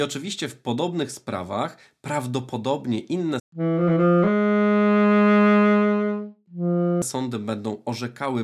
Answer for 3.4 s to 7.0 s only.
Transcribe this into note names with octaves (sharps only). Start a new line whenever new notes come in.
E3
F3
E3
F3
G#3
F3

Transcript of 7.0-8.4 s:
sądy będą orzekały